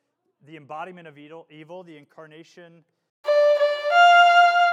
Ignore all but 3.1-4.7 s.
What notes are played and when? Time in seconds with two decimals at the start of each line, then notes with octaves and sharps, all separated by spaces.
3.26 D5
3.59 D5
3.93 F5